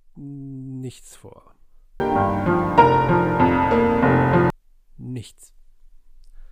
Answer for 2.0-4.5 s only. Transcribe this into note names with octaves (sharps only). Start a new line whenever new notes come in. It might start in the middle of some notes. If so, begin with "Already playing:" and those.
Already playing: G2 D3 A#3 G4 G5 A#5
G2
F3
F1 A#4 A#5
F3
F2
A#3
F1
F3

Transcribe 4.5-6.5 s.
Nichts.